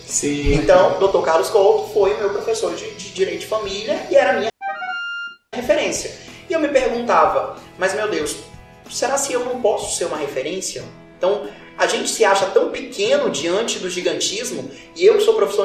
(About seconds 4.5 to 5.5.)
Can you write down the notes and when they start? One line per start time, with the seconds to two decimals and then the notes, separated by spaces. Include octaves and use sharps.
4.61 G5
4.68 D#5
4.75 F6
4.81 F#5
4.88 F6